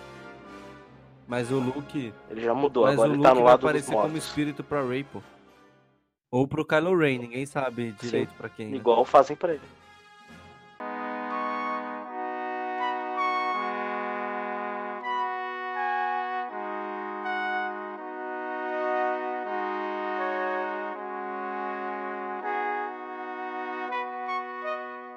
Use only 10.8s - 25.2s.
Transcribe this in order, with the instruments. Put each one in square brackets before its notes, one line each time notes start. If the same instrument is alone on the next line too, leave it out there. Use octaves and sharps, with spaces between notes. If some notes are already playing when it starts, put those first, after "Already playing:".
Already playing: [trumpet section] G#3 B3 D#4
C#6
B3 D#4 F#4
B5
C#6
G#3 B3 F#4
B3 F#4 B5
G#5
G#3 D#4 F#4
F#5
B3 D#4 F#4
D#5
G#3 D#4 F#4
C#5
G#3 C#4 F#4
B3 D#4 F#4 G#4
B3 F#4 B4
C#6
D#5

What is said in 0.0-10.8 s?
Mas o Luke. Ele já mudou, mas agora o ele Luke tá no vai lado dos aparecer como espírito pra Rey, pô. Ou pro Kylo Ren, ninguém sabe direito pra quem. né? Igual fazem pra ele.